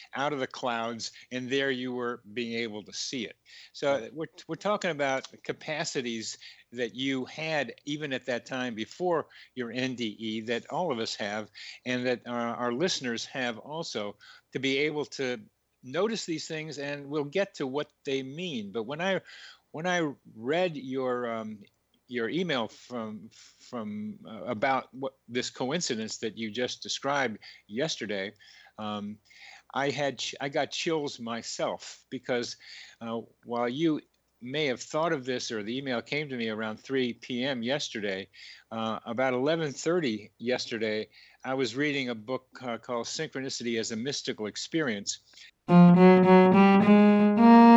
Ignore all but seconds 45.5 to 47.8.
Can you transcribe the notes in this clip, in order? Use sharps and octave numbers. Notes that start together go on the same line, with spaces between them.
F3
F#3
F#3
G3
G#3
A#3